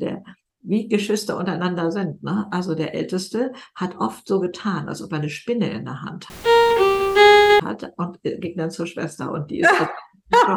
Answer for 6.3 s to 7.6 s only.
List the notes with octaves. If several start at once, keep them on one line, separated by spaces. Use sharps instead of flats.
A#4
G4
G#4